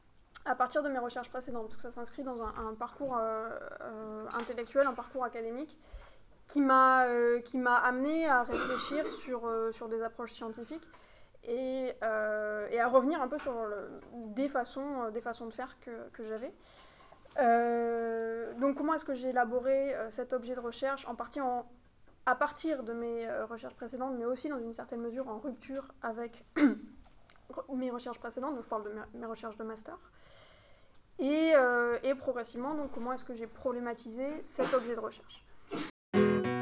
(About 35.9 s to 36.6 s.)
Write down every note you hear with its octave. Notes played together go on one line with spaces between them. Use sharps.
E2 B2 G#3 F#4
B2